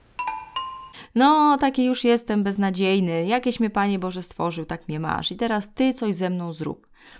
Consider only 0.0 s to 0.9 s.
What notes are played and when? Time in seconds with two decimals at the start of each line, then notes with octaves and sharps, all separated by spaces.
0.19 B5
0.27 A5
0.56 C6